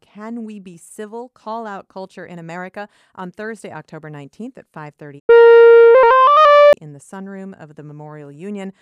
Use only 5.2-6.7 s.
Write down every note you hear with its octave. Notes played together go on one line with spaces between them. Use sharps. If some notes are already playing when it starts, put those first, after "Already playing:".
A#4
C5
A#4
C5
D5
D#5
D5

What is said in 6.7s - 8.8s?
in the sunroom of the Memorial Union.